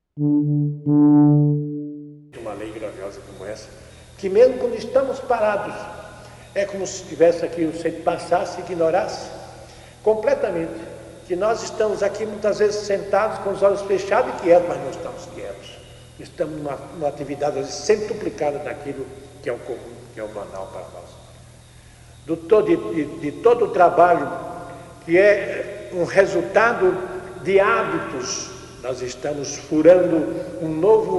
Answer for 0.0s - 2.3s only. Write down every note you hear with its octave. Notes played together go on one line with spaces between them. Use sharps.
D3
D3